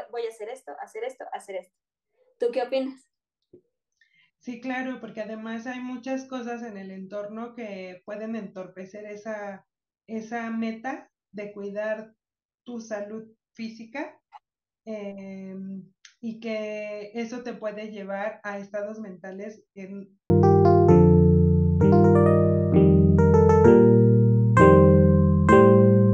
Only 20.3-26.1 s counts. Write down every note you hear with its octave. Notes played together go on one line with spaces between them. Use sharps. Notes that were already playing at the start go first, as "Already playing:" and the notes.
Already playing: G2 D#3 G3 F4 A#4
G4
F4
F2 D3 F3 A4
G2 D#3 G3 A#4
F4
A#4
D5
D#5
F2 D#3 G3
A#4
A4
A4
A#2 G3 A#4
F2 D#3 G3 C5
A2 G3 C5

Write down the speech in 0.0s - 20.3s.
voy a hacer esto, hacer esto, hacer esto. ¿Tú qué opinas? Sí, claro, porque además hay muchas cosas en el entorno que pueden entorpecer esa, esa meta de cuidar tu salud física em, y que eso te puede llevar a estados mentales que